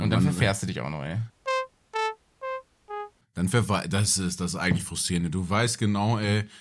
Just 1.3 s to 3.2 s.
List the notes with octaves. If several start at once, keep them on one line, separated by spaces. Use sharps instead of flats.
C5
A4
C5
G#4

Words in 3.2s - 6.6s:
Dann verwe das ist das ist eigentlich frustrierende. Du weißt genau, ey,